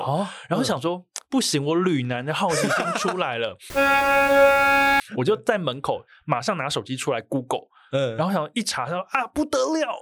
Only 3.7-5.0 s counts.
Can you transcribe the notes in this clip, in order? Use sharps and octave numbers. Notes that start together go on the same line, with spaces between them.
C#4
C#4
C#4